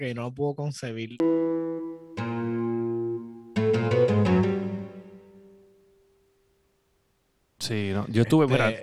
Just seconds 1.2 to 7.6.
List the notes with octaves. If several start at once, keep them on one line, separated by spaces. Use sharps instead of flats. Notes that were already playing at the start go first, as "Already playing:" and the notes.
Already playing: E3 E4
A#2 A#3
A2 A3
A#2 A#3
B2 B3
G#2 G#3
F#2 F#3
G3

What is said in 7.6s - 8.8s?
sí, no, yo estuve, este, mira,